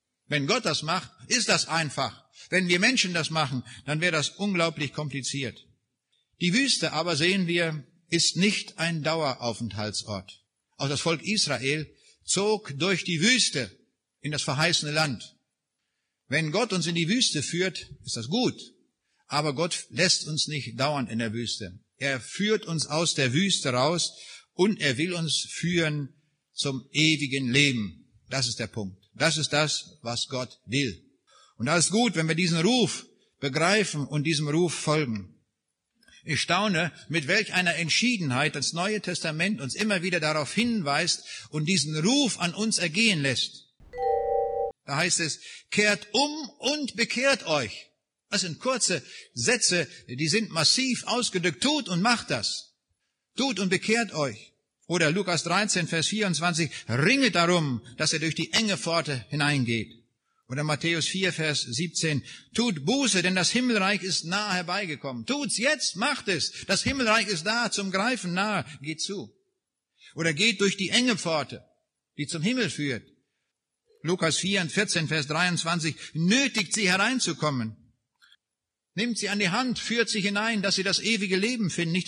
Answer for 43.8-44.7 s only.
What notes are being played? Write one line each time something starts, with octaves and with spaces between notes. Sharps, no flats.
A#4 B4 C#5 D5 G5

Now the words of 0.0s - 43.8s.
Wenn Gott das macht, ist das einfach. Wenn wir Menschen das machen, dann wäre das unglaublich kompliziert. Die Wüste aber sehen wir, ist nicht ein Daueraufenthaltsort. Auch das Volk Israel zog durch die Wüste in das verheißene Land. Wenn Gott uns in die Wüste führt, ist das gut. Aber Gott lässt uns nicht dauernd in der Wüste. Er führt uns aus der Wüste raus und er will uns führen zum ewigen Leben. Das ist der Punkt. Das ist das, was Gott will. Und da ist gut, wenn wir diesen Ruf begreifen und diesem Ruf folgen. Ich staune, mit welch einer Entschiedenheit das Neue Testament uns immer wieder darauf hinweist und diesen Ruf an uns ergehen lässt.